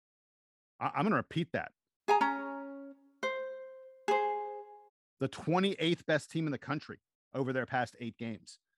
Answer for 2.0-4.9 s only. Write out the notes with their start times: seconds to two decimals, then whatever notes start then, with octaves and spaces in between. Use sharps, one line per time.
2.08 G#4 G#5 A#5
2.21 C#4 C#5 A#5
3.23 C5
4.08 G#4 C5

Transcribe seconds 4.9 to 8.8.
the 28th best team in the country over their past eight games.